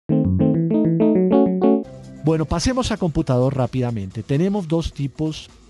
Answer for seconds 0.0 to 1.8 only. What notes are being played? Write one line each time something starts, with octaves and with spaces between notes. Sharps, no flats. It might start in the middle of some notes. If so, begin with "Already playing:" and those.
D#3 A3 C4
F#2
D#3 A3 C4
E3
A3 D#4
E3
A3 D#4
F#3
A3 C#4 F#4
F#3
A3 C#4 F#4